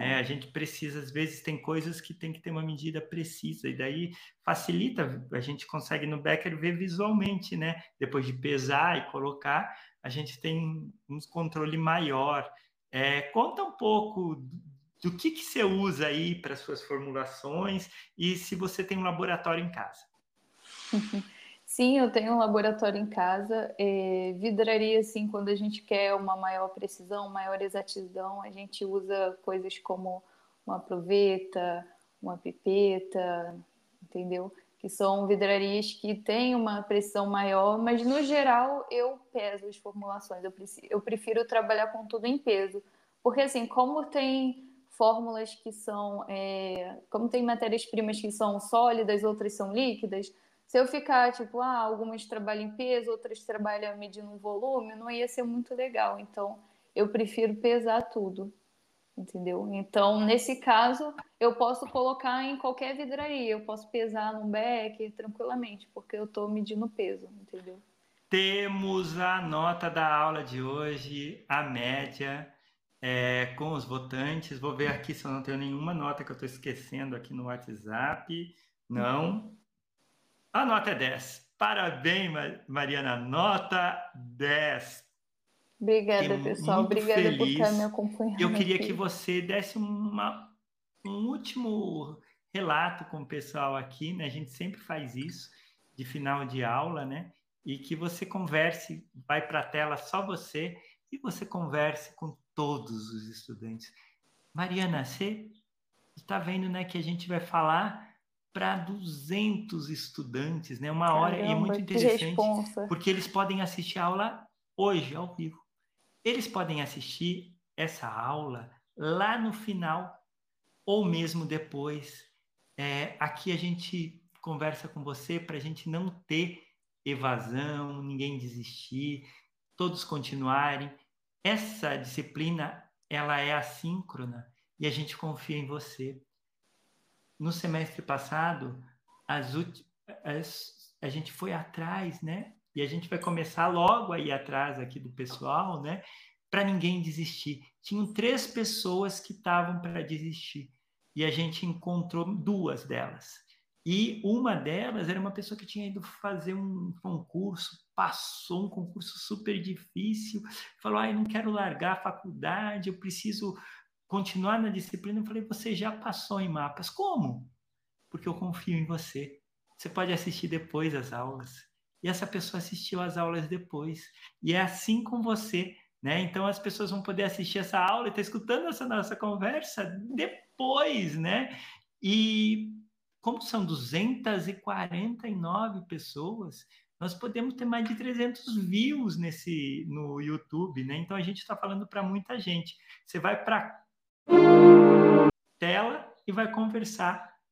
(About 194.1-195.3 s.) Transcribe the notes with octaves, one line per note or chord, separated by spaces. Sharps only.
D#3 G#3 D4 F4